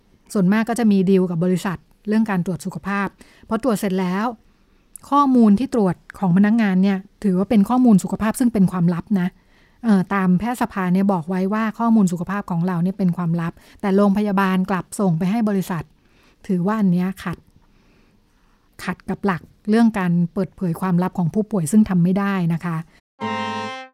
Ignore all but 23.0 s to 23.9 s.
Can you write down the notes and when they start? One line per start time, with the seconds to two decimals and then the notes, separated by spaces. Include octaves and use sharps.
23.21 G#2 A3 C4 A#5 C6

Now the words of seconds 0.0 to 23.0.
ส่วนมากก็จะมีดีลกับบริษัทเรื่องการตรวจสุขภาพพอตรวจเสร็จแล้วข้อมูลที่ตรวจของพนักงานเนี่ยถือว่าเป็นข้อมูลสุขภาพซึ่งเป็นความลับนะตามแพทยสภาเนี่ยบอกไว้ว่าข้อมูลสุขภาพของเราเนี่ยเป็นความลับ แต่โรงพยาบาลกลับส่งไปให้บริษัทถือว่าอันเนี้ยขัดขัดกับหลักเรื่องการเปิดเผยความลับของผู้ป่วยซึ่งทำไม่ได้นะคะ